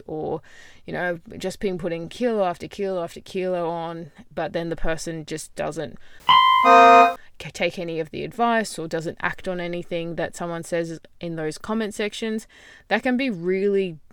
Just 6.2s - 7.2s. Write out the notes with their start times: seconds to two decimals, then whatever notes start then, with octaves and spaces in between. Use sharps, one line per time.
6.29 B5 C6
6.65 A#3 C4 D#6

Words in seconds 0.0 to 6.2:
Or, you know, just been putting kilo after kilo after kilo on, but then the person just doesn't